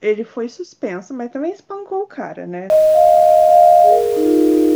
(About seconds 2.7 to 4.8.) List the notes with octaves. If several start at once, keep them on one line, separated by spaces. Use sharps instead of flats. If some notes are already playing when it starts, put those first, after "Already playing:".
Already playing: D#5
D#5
F5
D#5
F5
D#5
G#4
A#4
D#4
F4
D#4